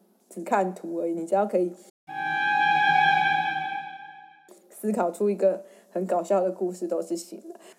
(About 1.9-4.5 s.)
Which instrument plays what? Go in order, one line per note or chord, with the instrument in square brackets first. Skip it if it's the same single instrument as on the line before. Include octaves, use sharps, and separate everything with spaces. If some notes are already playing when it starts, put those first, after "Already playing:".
[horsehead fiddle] G5 G#5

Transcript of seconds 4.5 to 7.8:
思考出一个。很搞笑的故事都是行的。